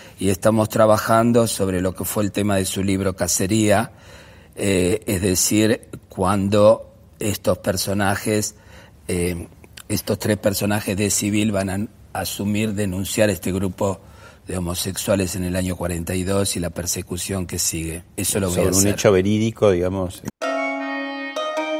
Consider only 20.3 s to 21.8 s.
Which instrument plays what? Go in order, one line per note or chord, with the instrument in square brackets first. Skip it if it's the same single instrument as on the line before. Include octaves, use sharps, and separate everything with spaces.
[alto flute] C#4 [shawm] D#4 [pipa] E5 F5
[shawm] C#6
D#4
[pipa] D#5 [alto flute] F5
[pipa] D#4 [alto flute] D#5 [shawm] G5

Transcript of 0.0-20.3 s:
y estamos trabajando sobre lo que fue el tema de su libro Cacería, eh, es decir, cuando estos personajes eh, estos tres personajes de civil van a asumir denunciar este grupo de homosexuales en el año 42 y la persecución que sigue. Eso lo voy Sobre a un hacer. hecho verídico, digamos.